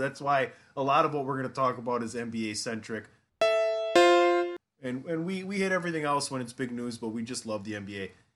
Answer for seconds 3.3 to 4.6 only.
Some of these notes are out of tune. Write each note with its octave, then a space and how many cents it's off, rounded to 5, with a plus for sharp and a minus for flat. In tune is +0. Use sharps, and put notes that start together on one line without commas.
A4 +0 E5 +0
F4 +0 C5 +0